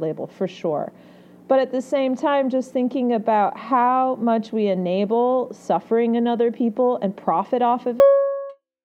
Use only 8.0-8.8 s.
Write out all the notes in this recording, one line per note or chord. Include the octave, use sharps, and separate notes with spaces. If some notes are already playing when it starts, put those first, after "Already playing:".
Already playing: C#5